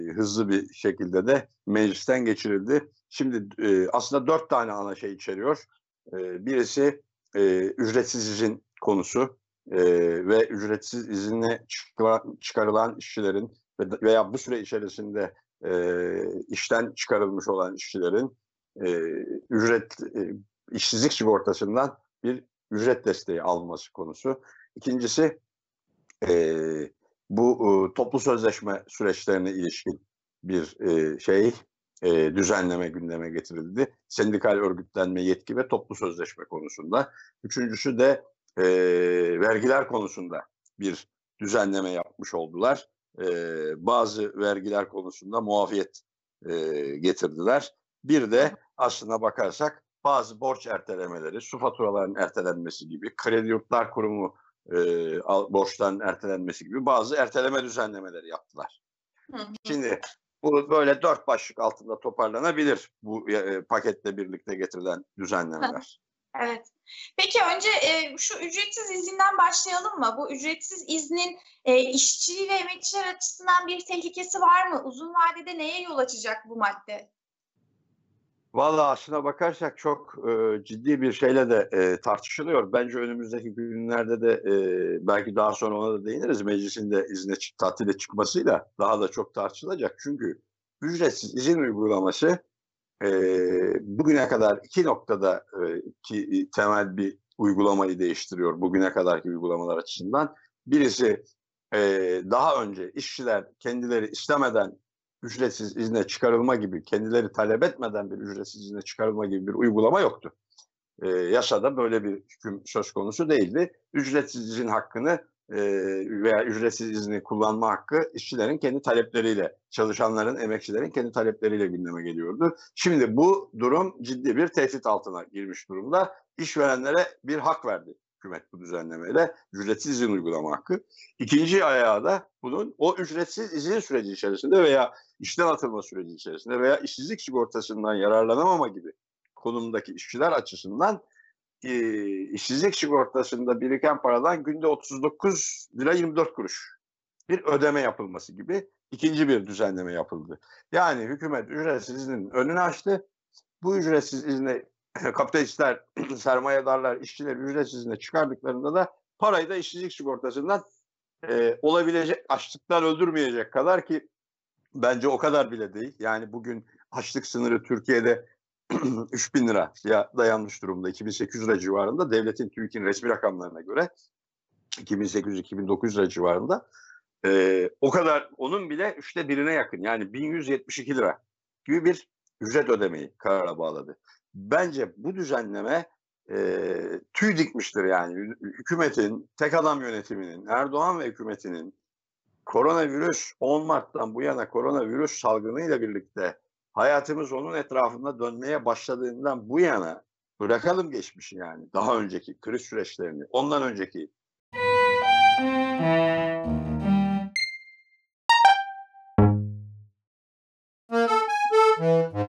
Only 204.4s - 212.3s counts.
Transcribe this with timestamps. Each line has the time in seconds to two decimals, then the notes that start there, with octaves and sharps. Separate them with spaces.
204.56 B4
205.06 G5
205.42 C4
205.83 E3
206.45 D#2
206.82 G3
207.36 C7
208.29 A#5
208.45 G5
209.18 G#2
210.92 A#3
211.07 A4
211.28 G#5
211.52 A4
211.79 E3
212.13 G#2